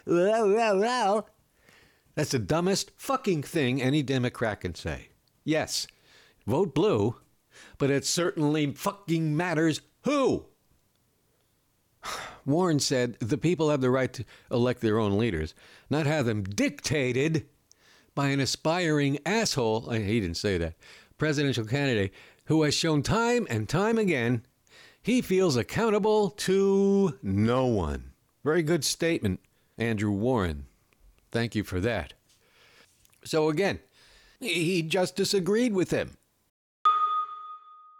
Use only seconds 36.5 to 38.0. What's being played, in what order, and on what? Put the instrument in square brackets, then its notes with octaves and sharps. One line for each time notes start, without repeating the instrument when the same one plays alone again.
[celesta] D#6